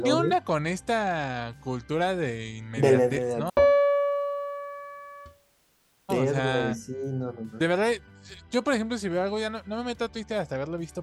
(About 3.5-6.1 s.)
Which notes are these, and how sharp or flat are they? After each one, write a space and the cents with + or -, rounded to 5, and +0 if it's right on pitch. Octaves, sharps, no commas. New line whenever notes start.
C#5 +45